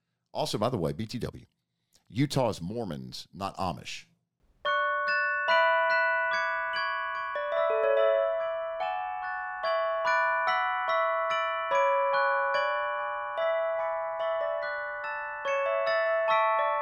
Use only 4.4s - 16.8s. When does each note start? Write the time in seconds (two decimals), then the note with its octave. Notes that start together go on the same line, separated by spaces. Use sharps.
4.65 D5 C#6 F#6 C#7
5.07 F#6 A6 E7
5.48 E5 B5 F#6 B6 D7 F#7
5.90 F#6 B6 E7
6.31 D6 G#6 C#7
6.73 C#6 G#6 D7 F#7
7.15 C#6 G#6 D7
7.35 D5
7.52 E5
7.56 D5 B5 E6 B6
7.70 A4
7.83 C#5
7.97 E5 E6 A6 D7 F#7
8.39 D6 G#6 D7 F#7
8.80 F#5 G#5 D6 A6 E7
9.22 C#6 F#6 A6
9.63 E5 C#6 G#6 D7 F#7
10.05 B5 D6 F#6 A6 D7
10.47 F#5 E6 B6 F#7
10.88 E5 C#6 E6 B6
11.30 E6 A6 D7 F#7
11.71 C#5 B5 D6 G#6 D7
12.13 G#5 C#6 F#6
12.54 D5 C#6 G#6 D7 F#7
12.96 G#5 D6 G#6
13.37 E5 E6 G#6 B6
13.78 G#5 B5 D6 A6 C#7
14.20 E5 C#6 E6 A6 C#7 F#7
14.41 D5
14.62 D6 F#6 B6
15.04 A5 E6 A6 E7
15.45 C#5 C#6 G#6 C#7 E7
15.66 E5
15.86 E5 E6 A6 C#7
16.06 E5
16.28 A5 C#6 E6 B6 D7
16.59 D5